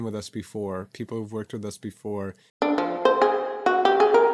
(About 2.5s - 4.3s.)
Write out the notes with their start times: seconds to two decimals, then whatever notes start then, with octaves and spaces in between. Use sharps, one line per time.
2.62 D4
2.78 F3
3.05 C5
3.22 G#4
3.66 F#4
3.85 G4
4.00 G#4
4.14 A#4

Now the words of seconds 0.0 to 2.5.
with us before people who've worked with us before